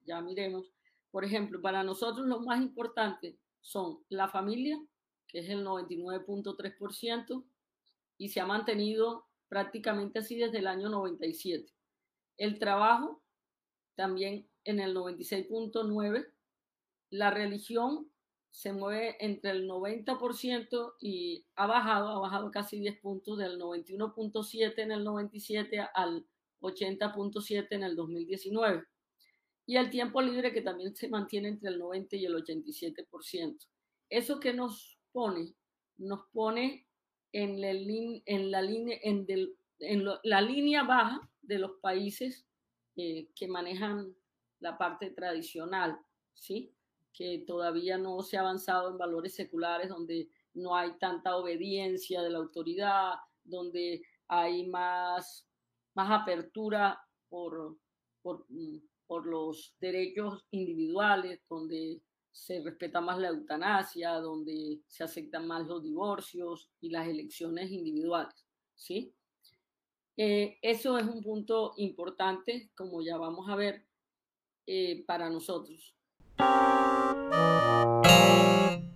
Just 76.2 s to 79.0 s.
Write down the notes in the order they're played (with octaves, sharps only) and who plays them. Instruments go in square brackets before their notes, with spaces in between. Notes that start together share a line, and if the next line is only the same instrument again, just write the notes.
[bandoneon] C4 G4 [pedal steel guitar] C#4 A#4 C#5
[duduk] E3 [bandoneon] D5 D#5
[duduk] A#2
[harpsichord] F3 A#5 [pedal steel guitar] G3 E5 [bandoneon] C#5 G#5